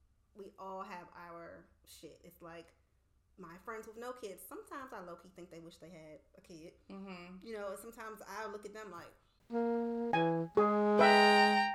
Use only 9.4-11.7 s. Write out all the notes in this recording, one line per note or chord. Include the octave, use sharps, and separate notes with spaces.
A#3
E3 G#5
G#3 G#4
B4 E5 G5 A#5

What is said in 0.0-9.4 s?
We all have our shit. It's like my friends with no kids. Sometimes I low key think they wish they had a kid. Mm-hmm. You know, sometimes I look at them like,